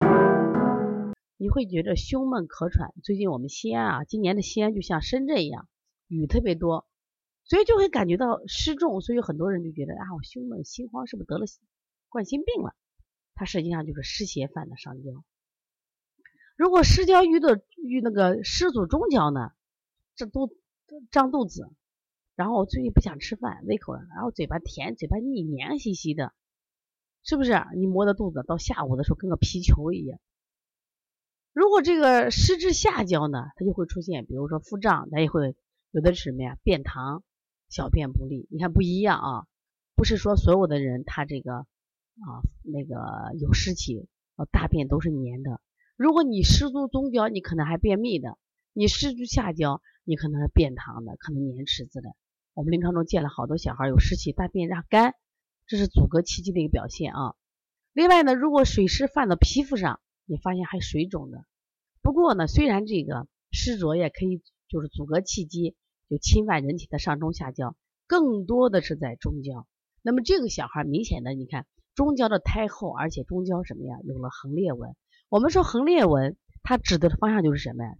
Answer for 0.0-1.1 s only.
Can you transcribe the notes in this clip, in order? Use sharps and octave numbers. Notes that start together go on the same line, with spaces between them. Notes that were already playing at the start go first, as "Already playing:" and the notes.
D#3 F#3 A3 A#3 E4 G4
G#3 B3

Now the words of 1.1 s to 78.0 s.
你会觉得胸闷咳喘。最近我们西安啊，今年的西安就像深圳一样，雨特别多，所以就会感觉到湿重，所以很多人就觉得啊，我胸闷心慌，是不是得了冠心病了？它实际上就是湿邪犯的上焦。如果湿焦遇的遇那个湿阻中焦呢，这肚胀肚子。然后我最近不想吃饭，胃口，然后嘴巴甜，嘴巴腻，黏兮兮的，是不是？你摸着肚子，到下午的时候跟个皮球一样。如果这个湿至下焦呢，它就会出现，比如说腹胀，它也会有的是什么呀？便溏，小便不利。你看不一样啊，不是说所有的人他这个啊那个有湿气，大便都是黏的。如果你湿足中焦，你可能还便秘的；你湿足下焦，你可能是便溏的，可能黏池子的。我们临床中见了好多小孩有湿气，大便让干，这是阻隔气机的一个表现啊。另外呢，如果水湿犯到皮肤上，你发现还水肿的。不过呢，虽然这个湿浊也可以就是阻隔气机，就侵犯人体的上中下焦，更多的是在中焦。那么这个小孩明显的，你看中焦的胎厚，而且中焦什么呀，有了横裂纹。我们说横裂纹，它指的方向就是什么呀？